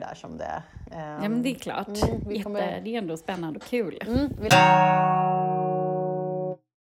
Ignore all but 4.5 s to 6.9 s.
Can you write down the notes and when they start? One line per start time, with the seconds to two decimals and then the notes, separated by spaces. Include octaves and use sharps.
4.51 D#3 F#3 C#5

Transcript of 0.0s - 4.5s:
där som det. Ehm, Ja, men det är klart. Mm, vi Jätte, kommer- Det är ändå spännande och kul. mm, vi